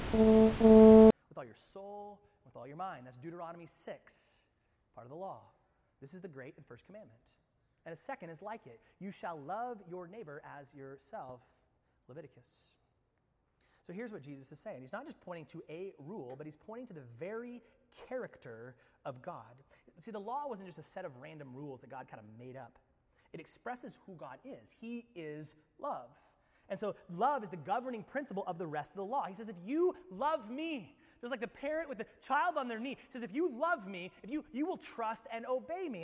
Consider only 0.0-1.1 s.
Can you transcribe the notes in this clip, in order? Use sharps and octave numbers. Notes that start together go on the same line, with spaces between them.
A3
A3